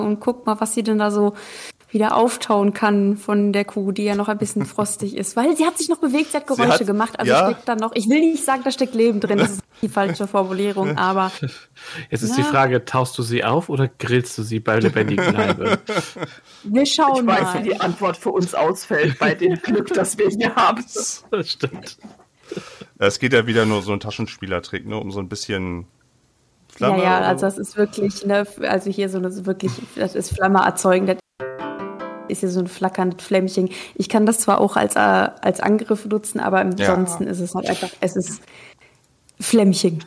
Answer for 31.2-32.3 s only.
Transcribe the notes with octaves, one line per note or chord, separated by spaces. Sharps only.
C3
E3 A3 D4
G3
C4 E4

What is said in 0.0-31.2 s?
und guckt mal, was sie denn da so wieder auftauen kann von der Kuh, die ja noch ein bisschen frostig ist. Weil sie hat sich noch bewegt, sie hat Geräusche hat- gemacht, also ja. steckt da noch, ich will nicht sagen, da steckt Leben drin, das ist die falsche Formulierung, aber Jetzt ist Ja. die Frage, taust du sie auf oder grillst du sie bei lebendigem Leibe? wir Ich schauen weiß, mal. wie die Antwort für uns ausfällt bei dem Glück, das wir hier haben. Das stimmt. Es geht ja wieder nur so ein Taschenspielertrick, ne, um so ein bisschen Flamme. ja, oder also so. das ist wirklich, ne, also hier so eine wirklich, das ist Flamme erzeugen, das